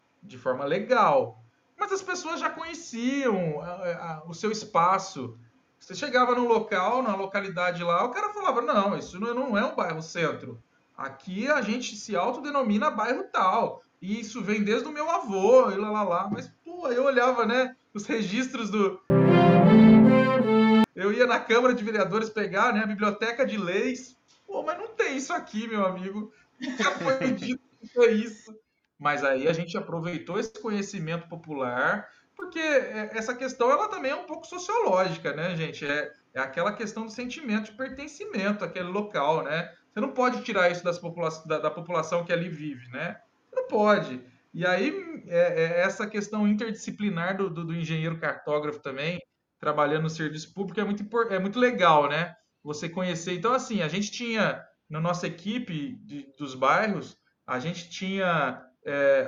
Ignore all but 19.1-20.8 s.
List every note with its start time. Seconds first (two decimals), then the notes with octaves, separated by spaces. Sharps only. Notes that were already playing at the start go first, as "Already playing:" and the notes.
Already playing: C3 E3 G3
19.27 F3 F4
19.66 A3 A4
20.06 C4 C5
20.45 A3 A4